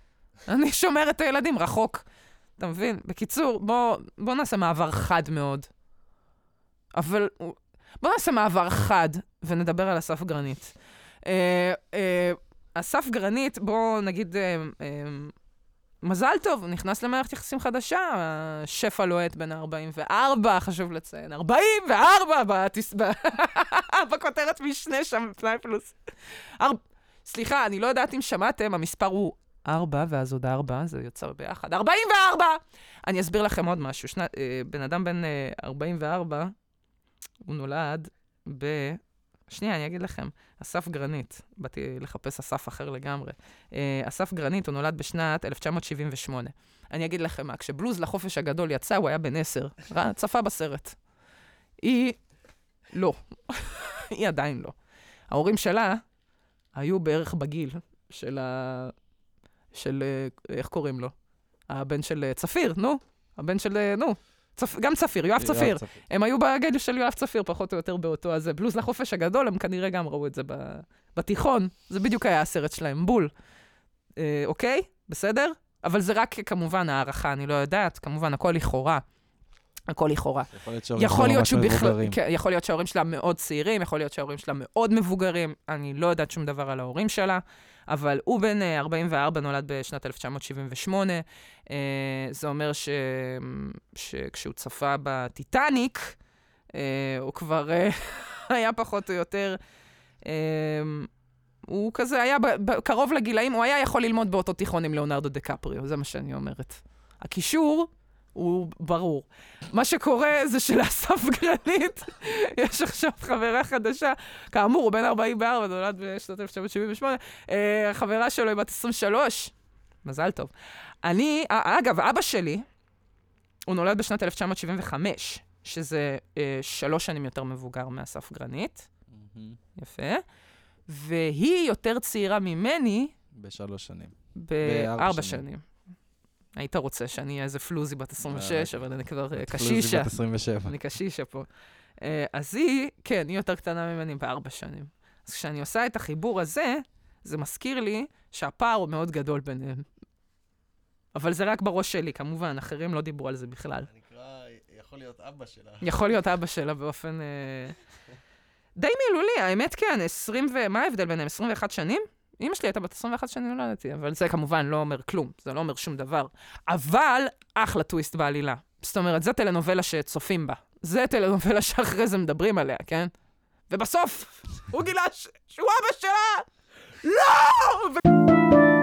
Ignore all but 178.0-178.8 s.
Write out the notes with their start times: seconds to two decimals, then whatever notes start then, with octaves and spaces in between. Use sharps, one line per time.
178.05 E3 A3 D4 F4 F5
178.28 E4 E5
178.51 D4 D5